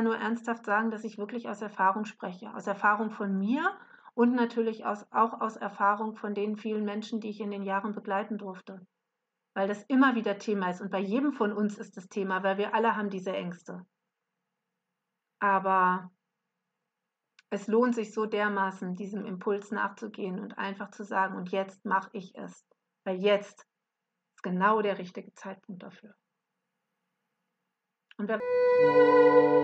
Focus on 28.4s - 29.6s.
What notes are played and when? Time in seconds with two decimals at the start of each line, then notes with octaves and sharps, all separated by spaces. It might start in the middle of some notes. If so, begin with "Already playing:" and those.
Already playing: B4
28.80 D3